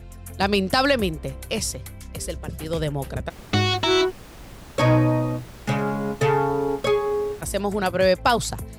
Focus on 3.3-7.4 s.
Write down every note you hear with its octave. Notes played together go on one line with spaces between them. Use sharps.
G#2 F#4
E4 F#4 A#5
B2 D#4 C#5
C#3 G#3
C#3 A4
G#4 C#5